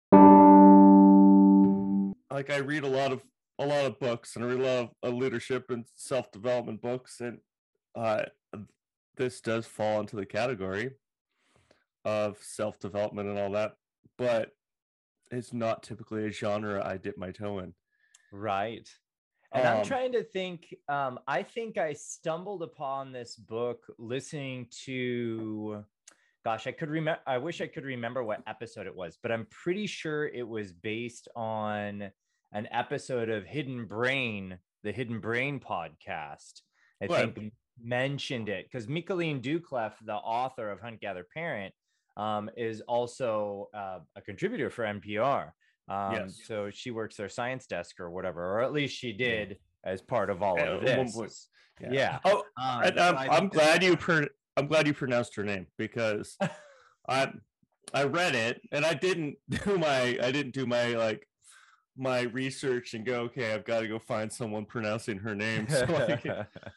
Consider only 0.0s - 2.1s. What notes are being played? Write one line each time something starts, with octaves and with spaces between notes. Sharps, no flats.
G3 D4